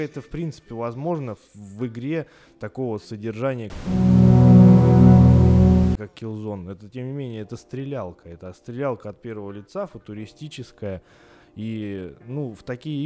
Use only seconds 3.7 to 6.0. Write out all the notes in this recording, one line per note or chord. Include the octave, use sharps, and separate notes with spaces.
E2 B2 F#3 B3